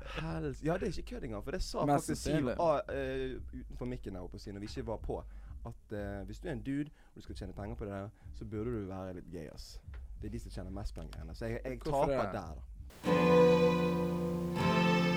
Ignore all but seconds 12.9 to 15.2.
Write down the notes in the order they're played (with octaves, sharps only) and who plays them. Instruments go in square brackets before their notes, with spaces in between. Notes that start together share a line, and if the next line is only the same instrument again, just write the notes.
[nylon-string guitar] E2 D3 F3 B3 D4 [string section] B4
[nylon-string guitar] D2 C3 F3 [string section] A4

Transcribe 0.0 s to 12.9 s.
Hels. Ja, det er ikke kødd engang, for det sa Mest faktisk Siv eh, utenfor mikken her oppe når vi ikke var på, at uh, hvis du er en dude og du skal tjene penger på det der, så burde du være litt gay, ass. Det er de som tjener mest penger. her, Så jeg, jeg taper der, da.